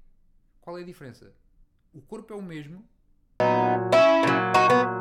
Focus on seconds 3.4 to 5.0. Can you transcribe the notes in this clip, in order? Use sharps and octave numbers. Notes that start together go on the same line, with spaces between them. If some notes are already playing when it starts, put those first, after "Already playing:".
Already playing: A#2 F#3 B3 D#4
C#4 E4
A#2 F#3
D#4 F#4
B3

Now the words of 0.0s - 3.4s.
Qual é a diferença? O corpo é o mesmo,